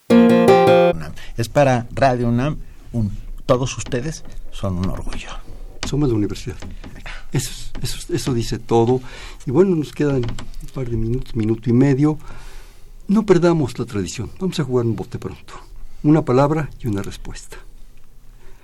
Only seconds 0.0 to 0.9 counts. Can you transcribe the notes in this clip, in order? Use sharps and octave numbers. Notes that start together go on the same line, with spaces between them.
F3 A#3
F3
F3 G4
F3